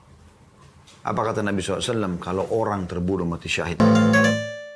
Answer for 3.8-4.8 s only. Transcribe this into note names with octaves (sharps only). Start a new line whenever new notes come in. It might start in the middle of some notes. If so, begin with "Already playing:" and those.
Already playing: A1 G2 F3 A3
F5
C#5
D5